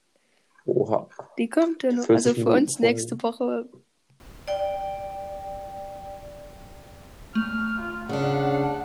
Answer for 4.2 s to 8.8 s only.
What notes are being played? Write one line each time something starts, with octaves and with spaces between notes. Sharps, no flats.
D5 G5
A3 F6
F4
C#3 D4 F#5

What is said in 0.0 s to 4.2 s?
Oha. Die kommt ja noch. Also für uns nächste Woche